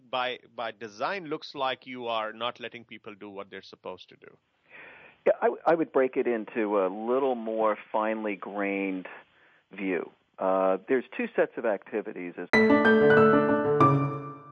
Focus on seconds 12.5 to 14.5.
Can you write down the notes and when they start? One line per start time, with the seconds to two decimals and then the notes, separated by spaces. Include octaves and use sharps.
12.53 A3 B6
12.70 D4
12.85 A3 G6
13.01 D3
13.10 F#6
13.17 A3 E6
13.33 D4
13.49 D4
13.65 D3
13.80 C#3 D6